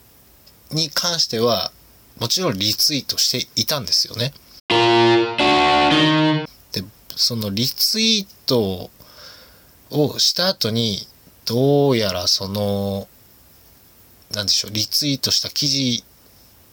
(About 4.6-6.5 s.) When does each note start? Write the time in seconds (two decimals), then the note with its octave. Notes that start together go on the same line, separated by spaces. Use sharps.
4.71 F4 A#4
5.40 D4 F#4
5.91 D#3